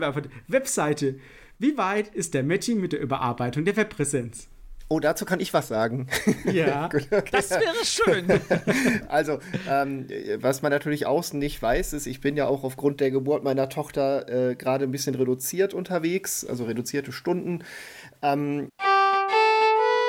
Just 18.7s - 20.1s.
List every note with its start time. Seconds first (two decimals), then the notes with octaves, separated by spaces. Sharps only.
18.81 G4
19.30 A4
19.78 B4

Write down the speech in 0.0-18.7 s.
beantwortet. Webseite. Wie weit ist der Matching mit der Überarbeitung der Webpräsenz? Oh, dazu kann ich was sagen. Ja, Gut, okay. das wäre schön. also, ähm, was man natürlich außen nicht weiß, ist, ich bin ja auch aufgrund der Geburt meiner Tochter äh, gerade ein bisschen reduziert unterwegs, also reduzierte Stunden. Ähm,